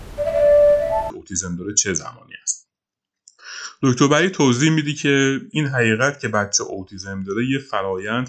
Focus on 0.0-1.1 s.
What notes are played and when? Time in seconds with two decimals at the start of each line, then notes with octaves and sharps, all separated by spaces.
0.18 D5
0.25 E5
0.33 D5
0.79 E5
0.91 A5